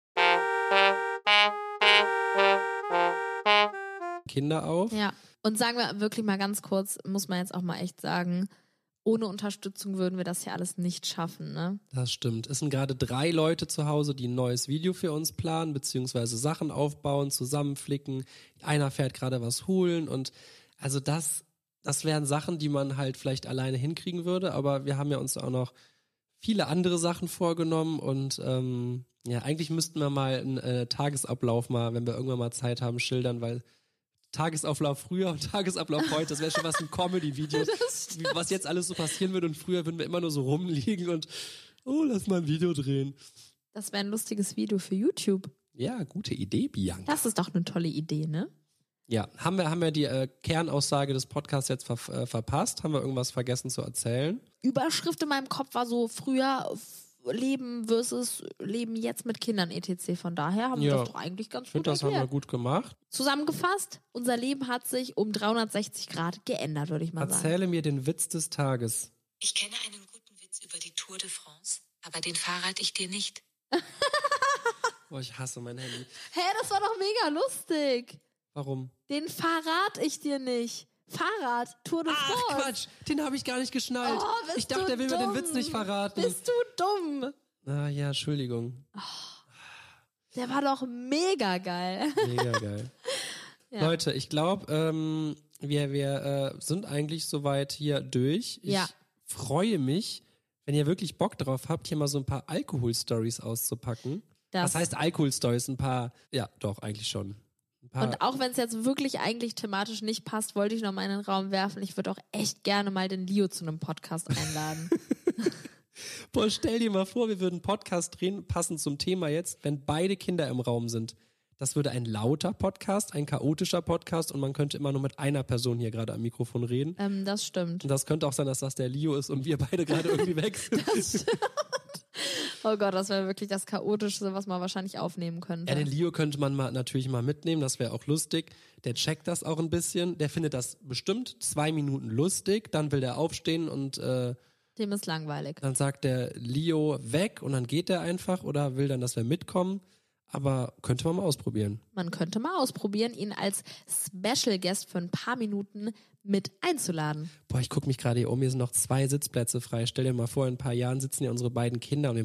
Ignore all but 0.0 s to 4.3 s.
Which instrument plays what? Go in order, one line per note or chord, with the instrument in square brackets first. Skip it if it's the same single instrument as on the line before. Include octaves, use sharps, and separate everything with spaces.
[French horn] F3 [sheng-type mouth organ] G4 A#4
[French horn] G3
[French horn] G#3 [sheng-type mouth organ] G#4
[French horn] G#3 [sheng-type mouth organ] G4 A#4
[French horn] G3
[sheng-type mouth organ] G#4
[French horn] F3 [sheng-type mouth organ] G4 A#4
[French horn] G#3 [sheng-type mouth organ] G#4
[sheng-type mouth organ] G4
F4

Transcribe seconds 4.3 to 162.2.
Kinder auf. Ja. Und sagen wir wirklich mal ganz kurz, muss man jetzt auch mal echt sagen, ohne Unterstützung würden wir das ja alles nicht schaffen, ne? Das stimmt. Es sind gerade drei Leute zu Hause, die ein neues Video für uns planen, beziehungsweise Sachen aufbauen, zusammenflicken. Einer fährt gerade was holen und also das, das wären Sachen, die man halt vielleicht alleine hinkriegen würde, aber wir haben ja uns auch noch viele andere Sachen vorgenommen und ähm, ja, eigentlich müssten wir mal einen äh, Tagesablauf mal, wenn wir irgendwann mal Zeit haben, schildern, weil Tagesablauf früher und Tagesablauf heute, das wäre schon was ein Comedy-Video, was jetzt alles so passieren würde und früher würden wir immer nur so rumliegen und oh, lass mal ein Video drehen. Das wäre ein lustiges Video für YouTube. Ja, gute Idee, Bianca. Das ist doch eine tolle Idee, ne? Ja, haben wir, haben wir die äh, Kernaussage des Podcasts jetzt ver äh, verpasst? Haben wir irgendwas vergessen zu erzählen? Überschrift in meinem Kopf war so früher Leben versus Leben jetzt mit Kindern etc. Von daher haben wir Ja. das doch eigentlich ganz Ich finde, gut das haben wir erklärt. gut gemacht. Zusammengefasst, unser Leben hat sich um 360 Grad geändert, würde ich mal sagen. Erzähle mir den Witz des Tages. Ich kenne einen guten Witz über die Tour de France, aber den verrate ich dir nicht. Boah, ich hasse mein Handy. Hä, das war doch mega lustig. Warum? Den verrat ich dir nicht. Fahrrad, Tour de Ach, France. Quatsch, den habe ich gar nicht geschnallt. Oh, ich dachte, du er will mir den dumm. Witz nicht verraten. Bist du dumm? Ah ja, Entschuldigung. Der war doch mega geil. Mega geil. Leute, ich glaube, ähm, wir, wir äh, sind eigentlich soweit hier durch. Ich Ja. freue mich, wenn ihr wirklich Bock drauf habt, hier mal so ein paar Alkohol-Stories auszupacken. Das- Was heißt Alkohol-Stories? Ein paar, ja, doch, eigentlich schon. Und auch wenn es jetzt wirklich eigentlich thematisch nicht passt, wollte ich noch mal in den Raum werfen. Ich würde auch echt gerne mal den Leo zu einem Podcast einladen. Boah, stell dir mal vor, wir würden einen Podcast drehen, passend zum Thema jetzt, wenn beide Kinder im Raum sind. Das würde ein lauter Podcast, ein chaotischer Podcast und man könnte immer nur mit einer Person hier gerade am Mikrofon reden. ähm, das stimmt. Und das könnte auch sein, dass das der Leo ist und wir beide gerade irgendwie weg sind. Oh Gott, das wäre wirklich das Chaotischste, was man wahrscheinlich aufnehmen könnte. Ja, den Leo könnte man mal natürlich mal mitnehmen, das wäre auch lustig. Der checkt das auch ein bisschen, der findet das bestimmt zwei Minuten lustig, dann will der aufstehen und äh, Dem ist langweilig. dann sagt der Leo weg und dann geht der einfach oder will dann, dass wir mitkommen. Aber könnte man mal ausprobieren. Man könnte mal ausprobieren, ihn als Special Guest für ein paar Minuten mit einzuladen. Boah, ich guck mich gerade hier um, hier sind noch zwei Sitzplätze frei. Stell dir mal vor, in ein paar Jahren sitzen hier unsere beiden Kinder und wir